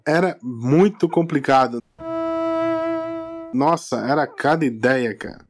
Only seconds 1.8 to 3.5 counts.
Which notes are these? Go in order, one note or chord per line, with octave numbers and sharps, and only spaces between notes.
E4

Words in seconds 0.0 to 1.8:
Era muito complicado.